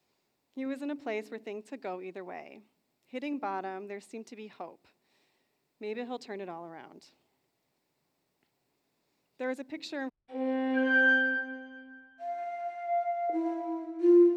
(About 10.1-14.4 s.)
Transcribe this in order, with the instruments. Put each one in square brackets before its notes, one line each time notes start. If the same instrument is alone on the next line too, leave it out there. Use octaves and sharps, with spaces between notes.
[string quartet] C4
[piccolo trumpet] G6
[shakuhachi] F5
E4
F4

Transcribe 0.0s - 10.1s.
He was in a place where things could go either way. Hitting bottom, there seemed to be hope. Maybe he'll turn it all around. There was a picture in